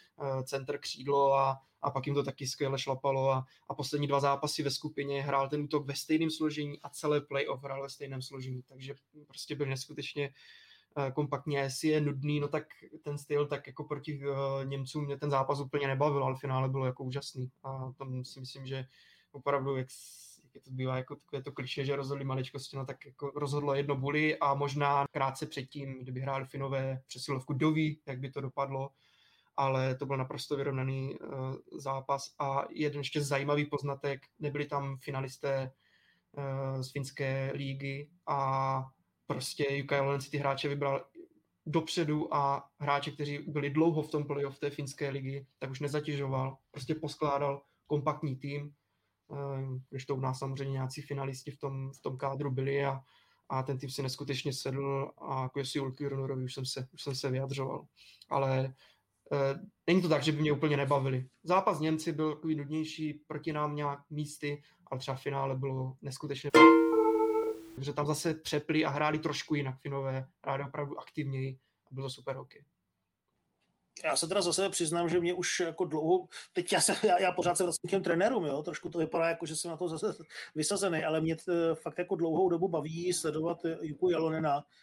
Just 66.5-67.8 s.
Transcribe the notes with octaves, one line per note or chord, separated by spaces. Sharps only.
E4 A#4 A#5 C6
A4